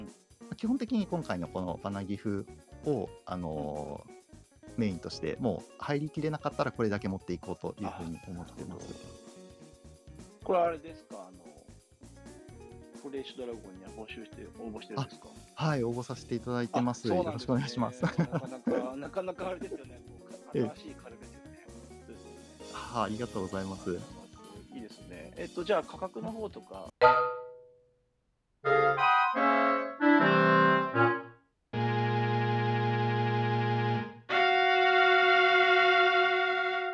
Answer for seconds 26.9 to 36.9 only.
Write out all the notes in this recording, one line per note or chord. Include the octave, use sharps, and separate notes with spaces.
B4 D#5 A5 D#6 F6
C2 C#3 G#4 A4 D#5 F5
F#5 G5 B5 C6 D#6
G#3 A#3 C#4 C5 C#5 E5
D4 E4
C3 E3 G3 A3 C4
A#2 C#4
A#2 G#3
F#4 F5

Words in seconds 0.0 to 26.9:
まあ基本的に今回のこのバナギフを、あのーメインとしてもう入りきれなかったらこれだけ持っていこうというふうに思ってます。これあれですか、あの、フレッシュドラゴンには募集して応募してるんですか？はい、応募させていただいてます。ねよろしくお願いします。なかなか、なかなかあれですよね。新しいカルですよね。そうですよねはあ、ありがとうございます。いいですね。えっと、じゃあ価格の方とか